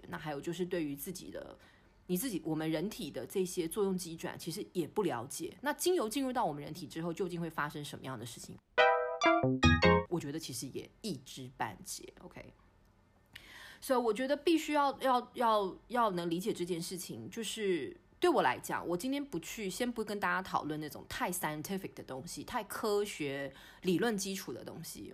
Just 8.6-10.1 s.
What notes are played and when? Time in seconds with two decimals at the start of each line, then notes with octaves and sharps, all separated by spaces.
8.78 B4 D#5 E5 G5
9.21 E4 F5 D6
9.43 C3
9.63 G1 E2 G#5 D#6 A#6
9.82 F2 G#3 C5 A#5 C#6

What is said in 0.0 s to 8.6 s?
那还有就是对于自己的。你自己，我们人体的这些作用机转，其实也不了解。那精油进入到我们人体之后，究竟会发生什么样的事情？